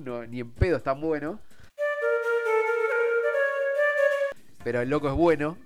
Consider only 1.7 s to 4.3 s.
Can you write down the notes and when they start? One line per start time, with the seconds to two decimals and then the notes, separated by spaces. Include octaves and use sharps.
1.78 D5
2.01 A#4
2.22 A#4
2.45 A4
2.66 A#4
2.79 A4
2.88 C#5
2.92 A#4
3.23 D5
3.32 C#5
3.75 D5
3.97 C#5
4.11 C#5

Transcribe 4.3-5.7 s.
Pero el loco es bueno.